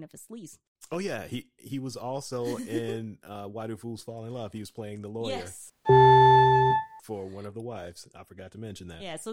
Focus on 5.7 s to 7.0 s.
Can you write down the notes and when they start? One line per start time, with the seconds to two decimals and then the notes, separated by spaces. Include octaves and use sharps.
5.89 C2 C3 G4 A5